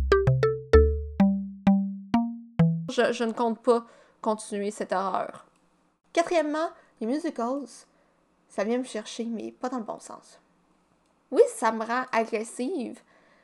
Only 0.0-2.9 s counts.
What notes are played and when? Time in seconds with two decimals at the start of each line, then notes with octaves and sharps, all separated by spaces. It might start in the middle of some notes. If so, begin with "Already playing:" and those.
Already playing: C2
0.12 G4
0.27 C3
0.43 A4
0.73 D2 A4
1.20 G3
1.67 G3
2.14 A#3
2.59 E3